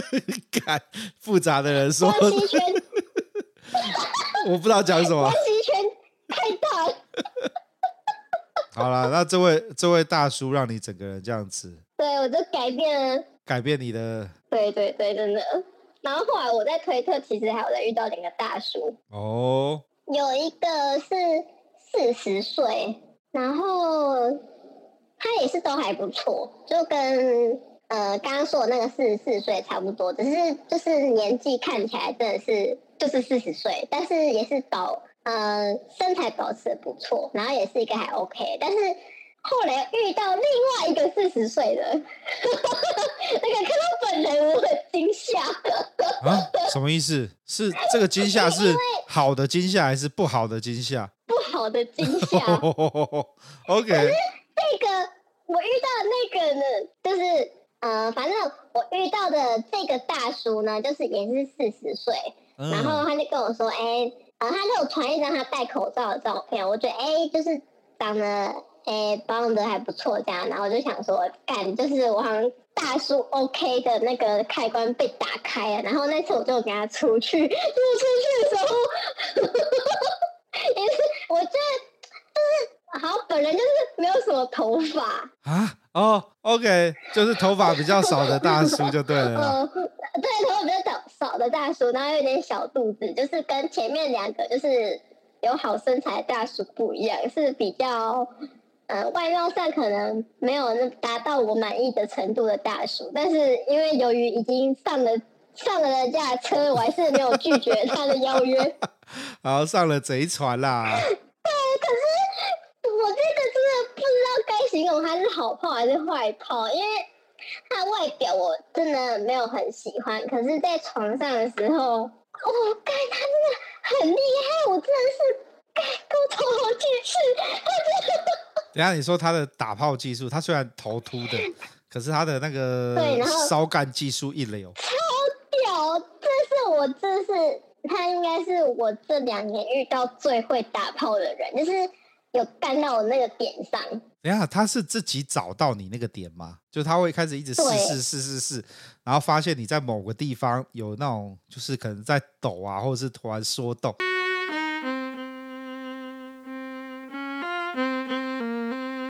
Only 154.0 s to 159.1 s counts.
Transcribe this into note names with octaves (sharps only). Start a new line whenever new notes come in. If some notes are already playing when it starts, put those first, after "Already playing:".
Already playing: F#4
D#4
C4
C4
C4
C#4
F4
C4
C4
A#3
C4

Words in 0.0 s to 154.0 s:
干复杂的人说。我不知道讲什么。关系圈太大了。好了，那这位这位大叔让你整个人这样子。对，我就改变了。改变你的。对对对，真的。然后后来我在推特，其实还有在遇到两个大叔哦，有一个是四十岁，然后 他也是都还不错，就跟呃刚刚说的那个四十四岁差不多，只是就是年纪看起来真的是就是四十岁，但是也是保呃身材保持的不错，然后也是一个还 OK，但是。后来遇到另外一个四十岁的， 那个看到本人我很惊吓。啊？什么意思？是这个惊吓 是好的惊吓还是不好的惊吓？不好的惊吓。OK。可是这个我遇到的那个呢，就是呃，反正我遇到的这个大叔呢，就是也是四十岁，嗯、然后他就跟我说，哎，呃，他就传一张他戴口罩的照片，我觉得，哎，就是长得。诶保养的还不错这样，然后我就想说，干就是我好像大叔 OK 的那个开关被打开了，然后那次我就跟他出去，就 出去的时候，也是我觉得就是好，本人就是没有什么头发 啊，哦，OK，就是头发比较少的大叔就对了， 呃，对，头发比较少少的大叔，然后有点小肚子，就是跟前面两个就是。有好身材的大叔不一样，是比较呃外貌上可能没有那达到我满意的程度的大叔，但是因为由于已经上了上了人家的车，我还是没有拒绝他的邀约。好，上了贼船啦。对，可是我这个真的不知道该形容他是好炮还是坏炮，因为他外表我真的没有很喜欢，可是在床上的时候。哦，该他真的很厉害，我真的是该高潮好几次。等下你说他的打炮技术，他虽然头秃的，可是他的那个烧干技术一流，超屌！这是我这是他应该是我这两年遇到最会打炮的人，就是。有干到我那个点上。等下，他是自己找到你那个点吗？就他会开始一直试试试试试，然后发现你在某个地方有那种，就是可能在抖啊，或者是突然缩动。